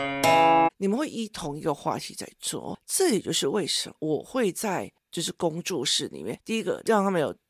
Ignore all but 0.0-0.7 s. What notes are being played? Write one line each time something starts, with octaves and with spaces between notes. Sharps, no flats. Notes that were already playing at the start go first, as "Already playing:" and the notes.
Already playing: C#3
E3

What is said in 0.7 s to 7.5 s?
你们会依同一个话题在做，这也就是为什么我会在就是工作室里面，第一个让他们有